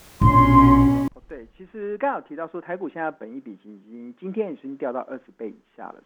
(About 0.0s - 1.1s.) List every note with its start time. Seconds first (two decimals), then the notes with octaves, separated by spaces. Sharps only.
0.21 A#1 B2 C#4 C6